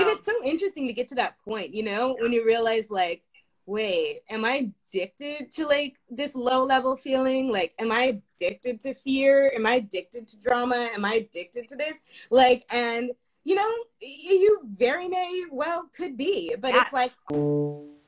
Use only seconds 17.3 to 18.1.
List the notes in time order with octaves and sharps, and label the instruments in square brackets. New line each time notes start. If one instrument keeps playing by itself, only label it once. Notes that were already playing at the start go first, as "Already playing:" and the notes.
Already playing: [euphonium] D3